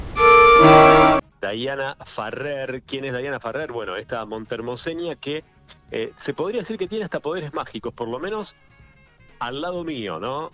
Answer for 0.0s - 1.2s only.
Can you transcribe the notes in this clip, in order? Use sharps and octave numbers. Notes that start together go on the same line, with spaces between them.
A4 A#4 D6
D#3 C#4 E4